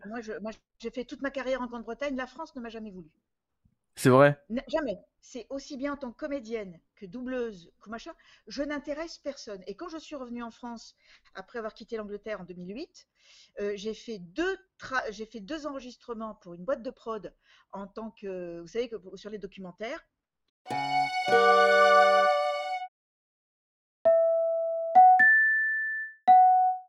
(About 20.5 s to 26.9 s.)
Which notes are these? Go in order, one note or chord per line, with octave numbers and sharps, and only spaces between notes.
C#3 F#5
G3 A#4 D5 D6 F#6
E5
F#5
A6
F#5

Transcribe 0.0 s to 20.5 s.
Moi, j'ai fait toute ma carrière en Grande-Bretagne. La France ne m'a jamais voulu. C'est vrai. Jamais. C'est aussi bien en tant que comédienne que doubleuse que machin. Je n'intéresse personne. Et quand je suis revenue en France, après avoir quitté l'Angleterre en 2008, euh, j'ai fait deux j'ai fait deux enregistrements pour une boîte de prod en tant que, vous savez que sur les documentaires.